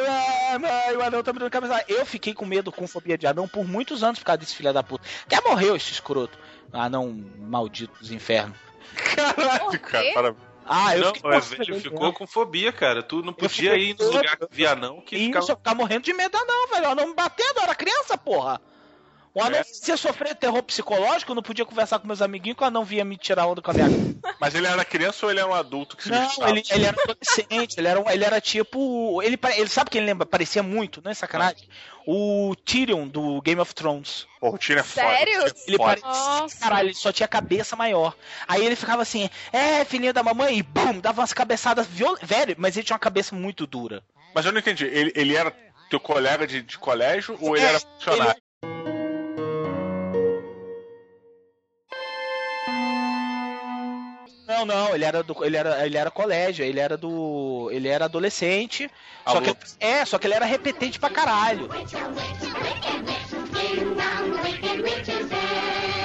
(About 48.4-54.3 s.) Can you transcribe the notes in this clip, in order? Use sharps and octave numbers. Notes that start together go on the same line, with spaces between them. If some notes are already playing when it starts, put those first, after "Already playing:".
E3
D#4
D#3
F#2
A#4
C5 A5 C6
B3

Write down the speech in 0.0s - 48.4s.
Eu, ah, o anão tá me dando cabeçada. Eu fiquei com medo, com fobia de anão por muitos anos por causa desse filho da puta. Até morreu esse escroto. Anão maldito dos infernos. Caralho, cara. Parabéns. Ah, eu não, o com velho medo, ficou né? com fobia, cara. Tu não podia ir nos lugares que via não, que Isso, ficava... eu ficava morrendo de medo, não, velho. O anão me batendo, eu era criança, porra. O anão, É. se eu sofrer terror psicológico, eu não podia conversar com meus amiguinhos que o anão vinha me tirar onda com a minha Mas ele era criança ou ele era um adulto que se Não, ele, ele era adolescente, ele era, um- ele era tipo. Ele, ele sabe quem lembra? Parecia muito, não é sacanagem? O Tyrion do Game of Thrones. Pô, o Tino é foda. Sério? Tyrion é Ele foda. parecia. Nossa. Caralho, ele só tinha cabeça maior. Aí ele ficava assim, é, filhinho da mamãe, e bum, dava umas cabeçadas violentas. Velho, mas ele tinha uma cabeça muito dura. Mas eu não entendi. Ele, ele era teu colega de, de colégio ou ele É, era funcionário?